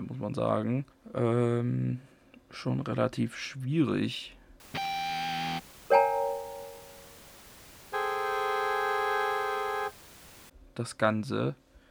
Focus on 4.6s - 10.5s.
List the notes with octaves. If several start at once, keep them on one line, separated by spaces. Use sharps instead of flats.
E2 G5
A#4 C#5 G5 G#5 A#5
G#4 A4 C5 G5 G#5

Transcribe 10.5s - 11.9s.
das Ganze.